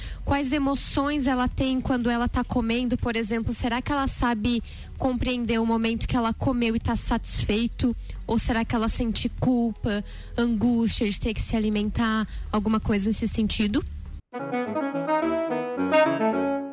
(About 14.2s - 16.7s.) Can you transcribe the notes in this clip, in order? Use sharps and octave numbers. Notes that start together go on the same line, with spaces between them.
B3
C#3 E3 C#4
B3
G#2 A3
D#4
C#4
E3 C#4
D#4
D#2 E4
D#3 B3
F#2 C#4
D#4
C#3 E3 E4
A3
F#2 C#4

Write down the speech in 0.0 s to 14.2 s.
quais emoções ela tem quando ela está comendo, por exemplo. Será que ela sabe compreender o momento que ela comeu e está satisfeito? Ou será que ela sente culpa, angústia de ter que se alimentar, alguma coisa nesse sentido?